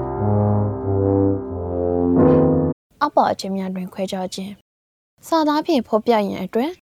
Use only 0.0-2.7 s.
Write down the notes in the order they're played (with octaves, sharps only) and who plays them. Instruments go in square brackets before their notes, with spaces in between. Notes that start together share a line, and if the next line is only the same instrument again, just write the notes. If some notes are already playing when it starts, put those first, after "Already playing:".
Already playing: [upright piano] C2 C3 G3 F4
[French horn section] G#2
G2
F2
[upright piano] D#2 D#3 B3 F4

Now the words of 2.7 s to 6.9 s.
အပ္ပအခြင်းများတွင်ခွဲခြားခြင်းစာသားဖြင့်ဖော်ပြရန်အတွက်